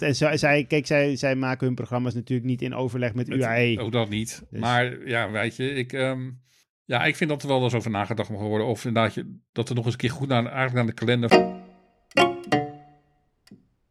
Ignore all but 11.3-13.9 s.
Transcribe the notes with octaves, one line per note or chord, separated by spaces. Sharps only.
F#3 A#3 D#4
C#4 F4 C#6
D3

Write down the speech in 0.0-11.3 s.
En zij, zij, kijk, zij, zij maken hun programma's natuurlijk niet in overleg met UAE. Ook dat niet. Dus- Maar ja, weet je, ik, ehm, ja, ik vind dat er wel eens over nagedacht mag worden. Of inderdaad, je, dat er nog eens een keer goed naar, eigenlijk naar de kalender